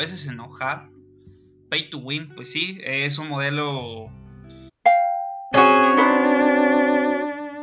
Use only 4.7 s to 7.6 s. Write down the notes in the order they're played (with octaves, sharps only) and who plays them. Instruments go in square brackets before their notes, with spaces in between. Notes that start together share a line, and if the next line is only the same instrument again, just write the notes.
[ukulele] F5 G5
[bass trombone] C4 [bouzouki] C#4 F#4 [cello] G#4
[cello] D4 [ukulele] D#4 B4 C5